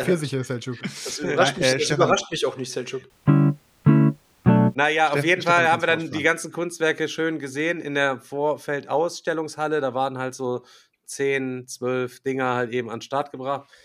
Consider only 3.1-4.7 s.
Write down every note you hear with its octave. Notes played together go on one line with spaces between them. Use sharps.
D3 G3 C#4 E4
D3 A3 C#4 E4
B2 F#3 A3 D4